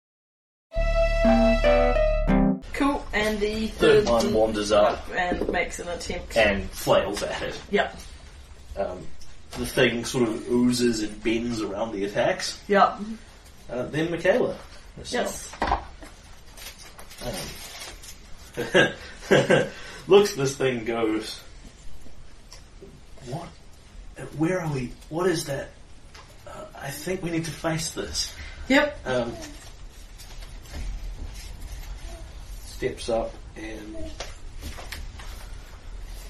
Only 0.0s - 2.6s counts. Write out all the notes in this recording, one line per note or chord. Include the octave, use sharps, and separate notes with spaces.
D1 E5
A#3 G5
B3 D5
D#5
E2 G3 C4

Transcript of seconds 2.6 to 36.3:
Cool. And the Third third one wanders up and makes an attempt. and flails at it. Yep. Um, the thing sort of oozes and bends around the attacks. Yep. Uh, then Michaela. Yes. Um, looks at this thing, goes, "What? Where are we? What is that? Uh, I think we need to face this." Yep. Um, steps up and